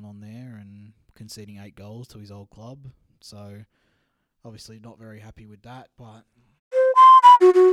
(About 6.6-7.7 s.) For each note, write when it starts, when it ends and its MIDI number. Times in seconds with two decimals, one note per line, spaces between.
6.74 6.91 72
6.95 7.18 84
7.23 7.35 83
7.41 7.50 66
7.54 7.69 66